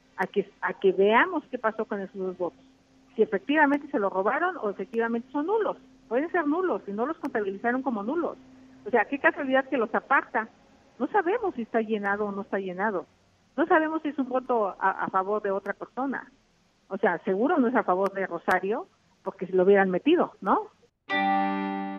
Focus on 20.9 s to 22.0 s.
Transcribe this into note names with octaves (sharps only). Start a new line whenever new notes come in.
G3 D4 G4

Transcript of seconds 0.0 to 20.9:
a que, a que veamos qué pasó con esos dos votos. Si efectivamente se lo robaron o efectivamente son nulos. Pueden ser nulos y no los contabilizaron como nulos. O sea, qué casualidad que los aparta no sabemos si está llenado o no está llenado. No sabemos si es un voto a, favor de otra persona. O sea, seguro no es a favor de Rosario, porque si lo hubieran metido, ¿no?